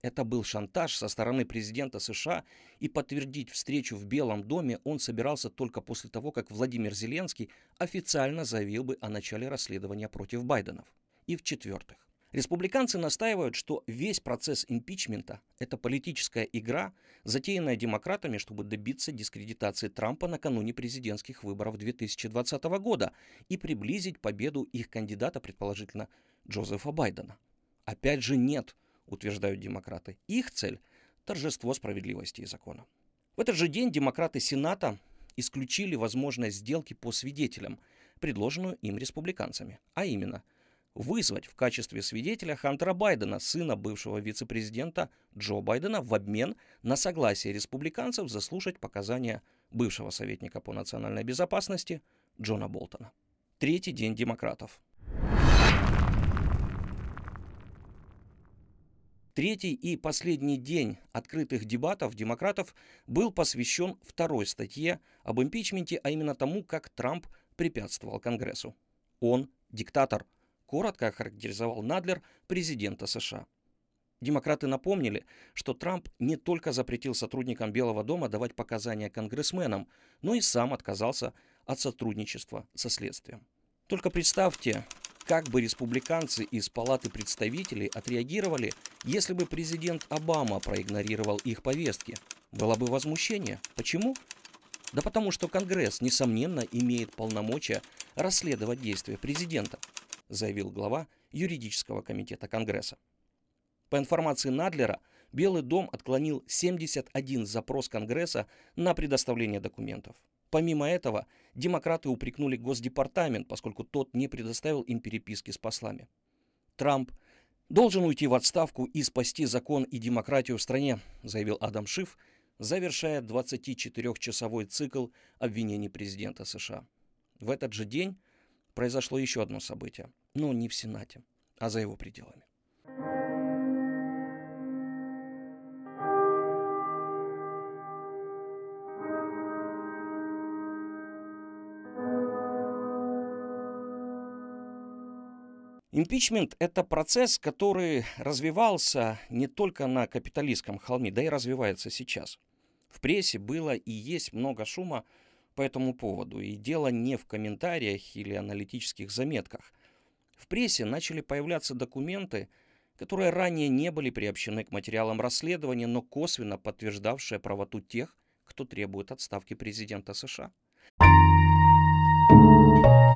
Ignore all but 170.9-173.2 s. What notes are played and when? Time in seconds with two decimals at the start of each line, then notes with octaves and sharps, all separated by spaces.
171.01 F2 D#3 A#5 C6 A6 D7
172.29 D2 G#2 C#3 A3
172.84 B2 C#5 D#5 G#5